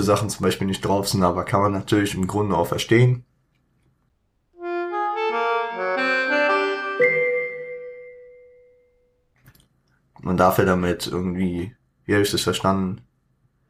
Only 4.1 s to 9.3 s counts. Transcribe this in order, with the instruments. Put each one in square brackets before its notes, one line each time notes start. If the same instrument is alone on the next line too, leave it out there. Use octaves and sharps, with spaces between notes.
[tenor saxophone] F4
G#4
A4
A#3
F#3
C4
D4
G4
[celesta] B4 B6 C7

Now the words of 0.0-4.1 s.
Sachen zum Beispiel nicht drauf sind, aber kann man natürlich im Grunde auch verstehen.